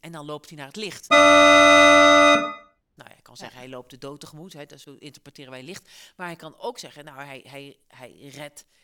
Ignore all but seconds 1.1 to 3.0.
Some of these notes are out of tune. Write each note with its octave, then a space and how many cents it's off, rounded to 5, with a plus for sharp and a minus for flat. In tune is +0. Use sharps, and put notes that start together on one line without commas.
D4 +0 E5 +35 D#6 +0